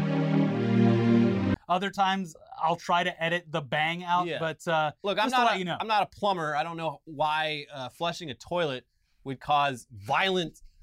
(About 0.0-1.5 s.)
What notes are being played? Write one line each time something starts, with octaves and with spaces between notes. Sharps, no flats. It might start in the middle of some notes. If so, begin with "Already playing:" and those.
Already playing: D#3 G3 C#4
A#2 G3 A#3 F4
G2 G3 C4 D#4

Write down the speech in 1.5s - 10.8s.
Other times I'll try to edit the bang out. Yeah. But uh, Look, I'm not. let A, you know. I'm not a plumber. I don't know why uh, flushing a toilet would cause violent,